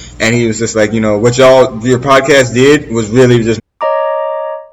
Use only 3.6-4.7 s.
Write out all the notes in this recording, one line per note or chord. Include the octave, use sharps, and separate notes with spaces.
C#5 D#5 A#5 D6